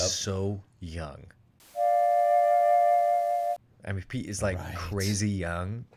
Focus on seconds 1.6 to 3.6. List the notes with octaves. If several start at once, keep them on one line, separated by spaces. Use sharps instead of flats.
D5 F5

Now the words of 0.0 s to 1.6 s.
so young.